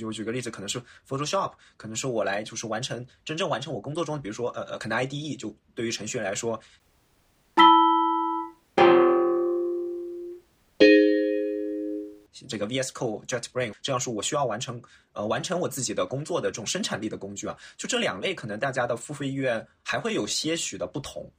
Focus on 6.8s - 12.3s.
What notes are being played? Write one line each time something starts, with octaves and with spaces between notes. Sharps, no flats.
E4 A5 B5 E6 B6 G7
F4 G4 C5 C#5 G5
D#4 G#4 C5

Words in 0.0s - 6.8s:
我举个例子，可能是 Photoshop，可能是我来就是完成真正完成我工作中，比如说呃呃，可能 IDE 就对于程序员来说，